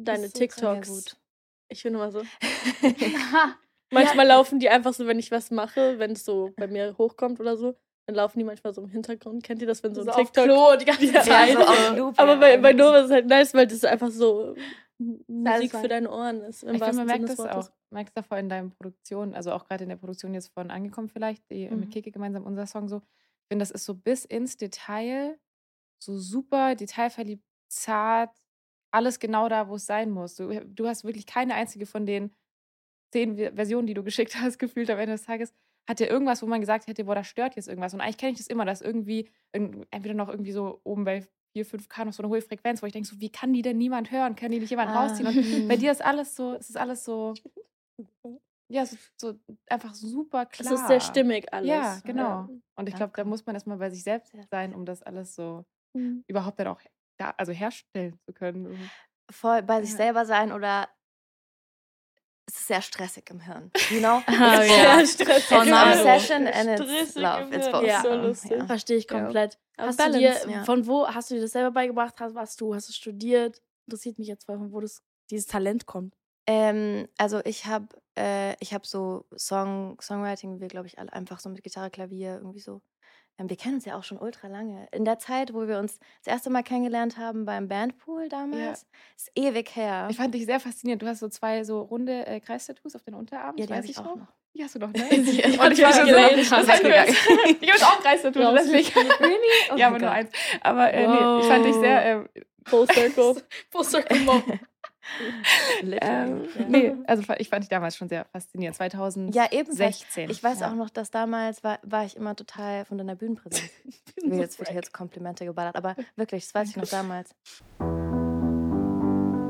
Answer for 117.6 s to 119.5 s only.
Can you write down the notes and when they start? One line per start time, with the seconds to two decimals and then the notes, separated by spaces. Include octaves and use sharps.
117.80 E2 E3 B3
118.11 E2 E3 B3
118.41 E2 E3 B3
118.71 G2 D3 B3 G4
119.00 G2 D3 B3 G4
119.32 D3 B3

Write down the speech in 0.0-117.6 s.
Deine so TikToks. gut. Ich finde immer so. Manchmal laufen die einfach so, wenn ich was mache, wenn es so bei mir hochkommt oder so, dann laufen die manchmal so im Hintergrund. Kennt ihr das, wenn so ein So auf TikTok? Klo die ganze Ja, Zeit. so auf Loop, Aber ja. bei, bei Nova ist es halt nice, weil das einfach so Musik für deine Ohren ist. Im Ich finde, man merkt das auch. Merkst du davor in deinen Produktionen, also auch gerade in der Produktion jetzt von Angekommen vielleicht, die Mhm. mit Keke gemeinsam unser Song so. Ich finde, das ist so bis ins Detail, so super detailverliebt, zart, alles genau da, wo es sein muss. Du, du hast wirklich keine einzige von den zehn Versionen, die du geschickt hast, gefühlt am Ende des Tages, hat ja irgendwas, wo man gesagt hätte, boah, da stört jetzt irgendwas. Und eigentlich kenne ich das immer, dass irgendwie, irgend- entweder noch irgendwie so oben bei 4, 5K noch so eine hohe Frequenz, wo ich denke, so, wie kann die denn niemand hören? Kann die nicht jemand Ah. rausziehen? Und bei dir ist alles so, es ist alles so, ja, so, so einfach super Es klar. ist sehr stimmig alles. Ja, genau. Ja. Und ich Ja, glaube, da muss man erstmal bei sich selbst sein, um das alles so Mhm. überhaupt dann auch da, also herstellen zu können. Voll bei sich Ja. selber sein oder es ist sehr stressig im Hirn. You know? Ah, ja. stressig one Hirn. session and it's Stressig love. It's both. Ja. So lustig. Ja. Verstehe ich Ja. komplett. Aber Hast du dir, Balance, ja. von wo hast du dir das selber beigebracht? Hast, warst du, hast du studiert? Interessiert mich jetzt, voll, von wo das, dieses Talent kommt. Ähm, also ich habe äh, ich habe so Song Songwriting, wie wir glaube ich alle einfach so mit Gitarre, Klavier irgendwie so. Ähm, wir kennen uns ja auch schon ultra lange. In der Zeit, wo wir uns das erste Mal kennengelernt haben beim Bandpool damals, ist ewig her. Ich fand dich sehr faszinierend. Du hast so zwei so runde äh, Kreistattoos auf den Unterarmen. Ja, die weiß hab ich auch noch. noch. Die hast du doch, ne? Ich Und ich war schon so, gesehen. das mir- ich habe auch Kreistattoos, really? Oh ja, aber nur eins. Aber äh, nee, ich fand dich sehr, äh, Full Circle. Full Circle Mom. Ähm, nee, also ich fand dich damals schon sehr faszinierend. 2016. Ja, ebenfalls. 16. Ich weiß ja. auch noch, dass damals war, war ich immer total von deiner Bühnenpräsenz. Ich will jetzt, wird jetzt Komplimente geballert, aber wirklich, das weiß ich noch damals.